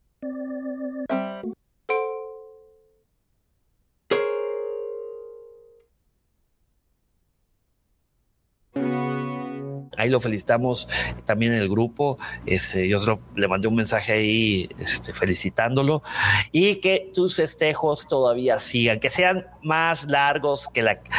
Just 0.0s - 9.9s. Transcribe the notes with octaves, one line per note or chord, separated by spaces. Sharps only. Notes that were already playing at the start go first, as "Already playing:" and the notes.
C4 D5
G3 C4 E5
A3 A#3 F#4
A4 C5 F#5 C6 D7
G#4 A#4 C5 C#5
C#3 B3 F#4